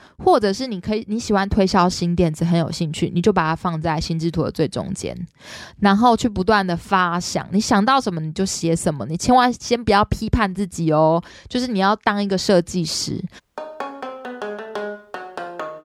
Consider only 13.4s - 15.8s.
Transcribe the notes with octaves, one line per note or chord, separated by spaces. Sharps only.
D#4
C#4
C4
B3
G#3
A3
G#3
F#3
F3
D#3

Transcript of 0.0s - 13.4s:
或者是你可以你喜欢推销新点子很有兴趣，你就把它放在心智图的最中间，然后去不断的发想，你想到什么你就写什么，你千万先不要批判自己哦，就是你要当一个设计师。